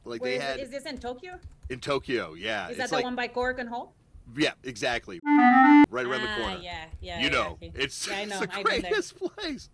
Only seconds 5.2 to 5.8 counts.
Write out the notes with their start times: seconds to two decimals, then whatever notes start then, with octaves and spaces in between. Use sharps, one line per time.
5.25 D4
5.38 B3
5.50 C4
5.63 D4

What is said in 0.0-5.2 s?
Like Where they had is this in Tokyo? in Tokyo. Yeah, Is that it's the like, one by Korakuen Hall? Yeah, exactly.